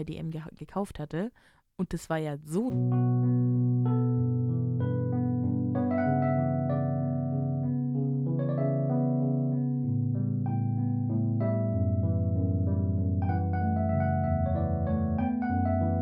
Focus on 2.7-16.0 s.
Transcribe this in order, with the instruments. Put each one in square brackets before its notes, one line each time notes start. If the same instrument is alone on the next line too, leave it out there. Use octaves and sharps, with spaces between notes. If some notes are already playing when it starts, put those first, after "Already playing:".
Already playing: [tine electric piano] B2 F#3 B3 F#4
B2 F#4
B3
B2
B3 A4
G2
E3
G2 B4
B3
G2
B3 C#5
E5
F#5
C#3
E5
E3
C#3 D5
B3
C#3
B3
C#3
E3
C#5
D5
C#3 E5
B3
C#3
B3
A2
G3
A2 G5
B3
A2
G3 E5
F#2
E3
F#2
G3
F#2
G5
E3 F#5
F#5
A3
E5
C#3 E5
F#5
E2 E5
C#5
E3 D5
A3 C#5
B3 G5
F#5
F#2
E5
E3